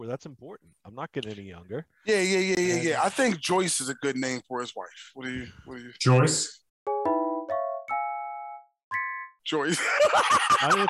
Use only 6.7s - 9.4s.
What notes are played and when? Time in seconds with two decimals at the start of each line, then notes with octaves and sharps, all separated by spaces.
6.87 G#4 C#5 G#5
7.05 D#4 E4 B4 E5 G5 B5
7.49 C#5 E5 F5 C#6
7.88 F5 G#5 E6 C#7
8.91 C6 G#6 A6 B6 C#7